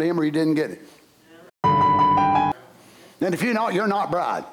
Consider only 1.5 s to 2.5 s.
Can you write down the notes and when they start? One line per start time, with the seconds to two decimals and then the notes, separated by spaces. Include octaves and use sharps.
1.64 G#1 G2 D3 B5
1.81 B5
1.99 B5
2.17 G5
2.35 G#5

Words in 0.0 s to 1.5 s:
him or he didn't get it.